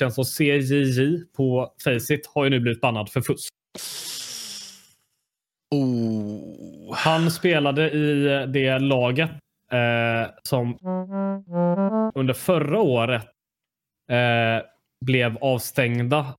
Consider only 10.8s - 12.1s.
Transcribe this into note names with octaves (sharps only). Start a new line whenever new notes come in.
F#3
G3
F3
G3
A3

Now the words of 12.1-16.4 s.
under förra året eh, blev avstängda